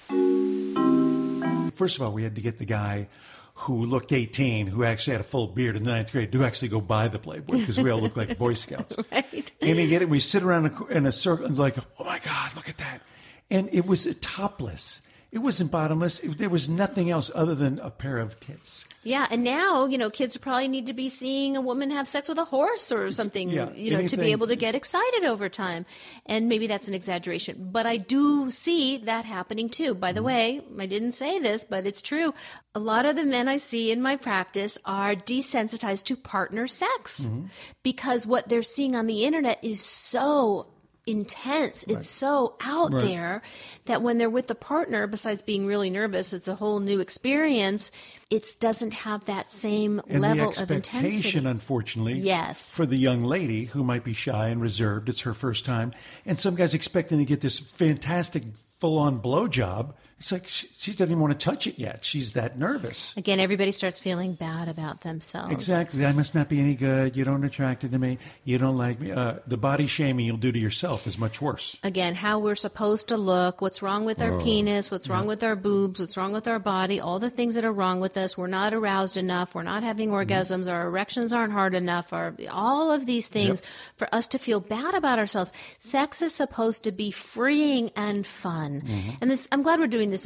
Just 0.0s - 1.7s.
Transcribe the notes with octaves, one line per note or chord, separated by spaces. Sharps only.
G#3 C#4 F#4 A#4
D#3 G3 C4 E4 G4
E3 G3 B3 E4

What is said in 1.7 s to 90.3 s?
first of all, we had to get the guy who looked 18, who actually had a full beard in the ninth grade, do actually go buy the Playboy because we all look like Boy Scouts. Right. And he get it. We sit around in a- in a circle and like, oh my God, look at that. And it was topless. It wasn't bottomless. It- there was nothing else other than a pair of tits. Yeah, and now, you know, kids probably need to be seeing a woman have sex with a horse or something, Yeah, you know, to be able to get excited over time. And maybe that's an exaggeration, but I do see that happening too. By Mm-hmm. the way, I didn't say this, but it's true. A lot of the men I see in my practice are desensitized to partner sex Mm-hmm. because what they're seeing on the internet is so intense. It's so out Right. there that when they're with the partner, besides being really nervous, it's a whole new experience. It doesn't have that same And level the of intensity. unfortunately, Yes. for the young lady who might be shy and reserved, it's her first time, and some guy's expecting to get this fantastic full-on blowjob. It's like she, she doesn't even want to touch it yet. She's that nervous. Again, everybody starts feeling bad about themselves. Exactly. I must not be any good. You don't attracted to me. You don't like me. Uh, the body shaming you'll do to yourself is much worse. Again, how we're supposed to look, what's wrong with Oh, our penis, what's wrong with our boobs, what's wrong with our body, all the things that are wrong with us. We're not aroused enough. We're not having Mm-hmm. orgasms. Our erections aren't hard enough. Our, all of these things for us to feel bad about ourselves. Sex is supposed to be freeing and fun. Mm-hmm. And this, I'm glad we're doing this